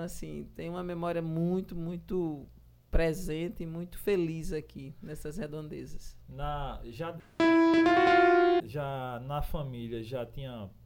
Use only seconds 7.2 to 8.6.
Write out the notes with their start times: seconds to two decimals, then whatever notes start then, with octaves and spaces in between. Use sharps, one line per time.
7.40 E4
7.74 E4
7.86 F4
7.97 F#4
8.07 F4